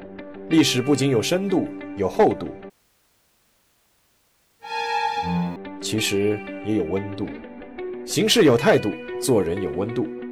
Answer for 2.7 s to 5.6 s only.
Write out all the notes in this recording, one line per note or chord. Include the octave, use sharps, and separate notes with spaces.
A#4 G#5 A5
F2